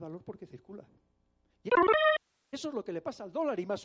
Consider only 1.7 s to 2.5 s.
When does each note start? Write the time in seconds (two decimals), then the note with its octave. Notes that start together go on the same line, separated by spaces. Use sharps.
1.72 B4
1.77 F4
1.83 F#4
1.88 A4
1.94 D#5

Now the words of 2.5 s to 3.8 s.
eso es lo que le pasa al dólar y más